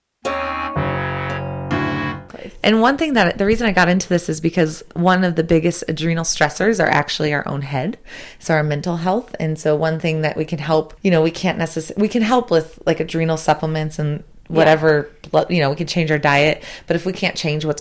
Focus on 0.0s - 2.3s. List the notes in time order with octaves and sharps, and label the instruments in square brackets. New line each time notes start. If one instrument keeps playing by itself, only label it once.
[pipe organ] D#2 C4 G#5 [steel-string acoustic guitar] C#4 D#4 C#5
[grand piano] F#1 [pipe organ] C#3 F#3
[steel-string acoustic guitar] C#4
[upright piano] D2 A2 D3 [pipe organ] E4 F#4